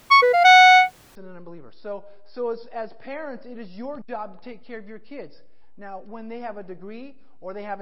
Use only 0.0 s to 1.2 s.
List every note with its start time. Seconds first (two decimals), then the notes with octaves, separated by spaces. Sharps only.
0.11 C#6
0.22 B4
0.33 F5
0.45 F#5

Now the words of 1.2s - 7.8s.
than an unbeliever. So, so as, as parents, it is your job to take care of your kids. Now, when they have a degree or they have